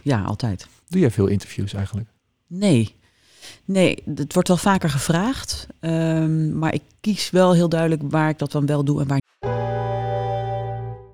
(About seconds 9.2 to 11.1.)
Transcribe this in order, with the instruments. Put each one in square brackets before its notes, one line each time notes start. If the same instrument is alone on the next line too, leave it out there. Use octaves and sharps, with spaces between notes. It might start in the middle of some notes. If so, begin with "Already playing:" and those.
[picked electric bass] A#1 A#2 [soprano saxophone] G4 [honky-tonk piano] G#4 B4 [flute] D5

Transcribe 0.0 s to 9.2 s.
Ja, altijd. Doe jij veel interviews eigenlijk? Nee. Nee, het wordt wel vaker gevraagd. Um, maar ik kies wel heel duidelijk waar ik dat dan wel doe en waar